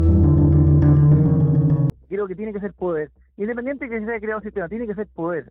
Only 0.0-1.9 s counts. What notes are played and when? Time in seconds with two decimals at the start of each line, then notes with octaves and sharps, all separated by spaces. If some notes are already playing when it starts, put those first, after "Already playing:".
Already playing: E2 E3
0.08 G2
0.23 D3
0.37 D3
0.52 D3
0.67 D3
0.82 D3
0.96 D3
1.11 F2 D#3
1.25 C#3
1.40 C#3
1.55 C#3
1.70 C#3